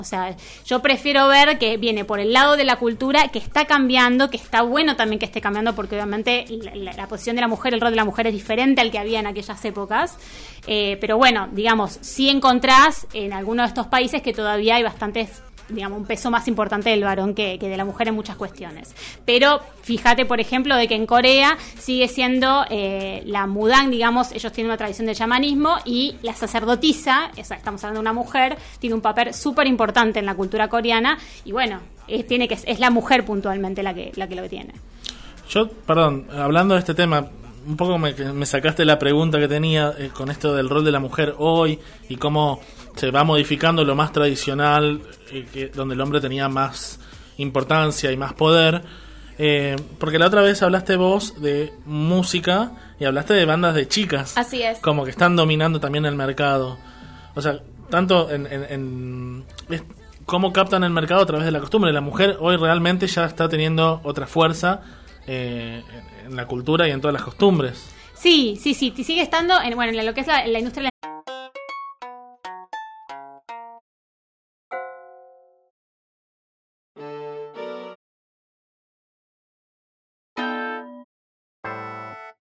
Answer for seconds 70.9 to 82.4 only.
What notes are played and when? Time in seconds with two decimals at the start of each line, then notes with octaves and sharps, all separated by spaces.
71.03 D#3
71.27 C4
71.55 C#5
71.69 C#6
72.02 B3
72.45 F#3
72.73 A5
73.09 C#3
73.49 A#3
74.71 F#4 C5 F5 F#5 G#5 E6
76.96 D3 A4
77.55 F#3 B3 A4 A#4 D5
80.37 B3 D#4 F4 A4 D5 G5 B5
81.64 A2 G3 A4 C5 E5 F#5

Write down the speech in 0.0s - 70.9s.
O sea, yo prefiero ver que viene por el lado de la cultura, que está cambiando, que está bueno también que esté cambiando, porque obviamente la, la- la posición de la mujer, el rol de la mujer es diferente al que había en aquellas épocas. Eh, pero bueno, digamos, sí encontrás en algunos de estos países que todavía hay bastantes digamos, un peso más importante del varón que, de la mujer en muchas cuestiones. Pero fíjate, por ejemplo, de que en Corea sigue siendo eh, la mudang, digamos, ellos tienen una tradición de chamanismo y la sacerdotisa, estamos hablando de una mujer, tiene un papel súper importante en la cultura coreana y bueno, es, tiene que, es la mujer puntualmente la que, la que lo tiene. Yo, perdón, hablando de este tema, un poco me, me sacaste la pregunta que tenía eh, con esto del rol de la mujer hoy y cómo se va modificando lo más tradicional, eh, que, donde el hombre tenía más importancia y más poder. Eh, porque la otra vez hablaste vos de música y hablaste de bandas de chicas. Así es. Como que están dominando también el mercado. O sea, tanto en, en- en- es cómo captan el mercado a través de la costumbre. La mujer hoy realmente ya está teniendo otra fuerza eh, en, la cultura y en todas las costumbres. Sí, sí, sí, sigue estando, en, bueno, en lo que es la, la industria del